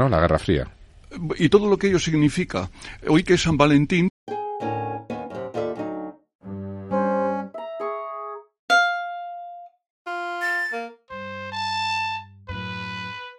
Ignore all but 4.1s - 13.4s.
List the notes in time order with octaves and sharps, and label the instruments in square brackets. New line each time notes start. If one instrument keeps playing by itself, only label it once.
[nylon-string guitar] G#4 G5
D2 A2 C#4 A#4
D#2 B3 C#4
F#2 C3
D#2 F4 A4 D5 E5
D2 F#3 D#4
[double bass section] G2
[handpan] G3 [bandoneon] C#4 [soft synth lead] C5
[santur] E5 A#5
G#4 C#6
[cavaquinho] F5
[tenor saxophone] F4
[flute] A6
[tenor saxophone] A#3
[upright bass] G2 [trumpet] C5
[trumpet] A5
[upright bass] F#2 A2 [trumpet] B4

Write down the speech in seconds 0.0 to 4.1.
¿no? La Guerra Fría y todo lo que ello significa. Hoy que es San Valentín,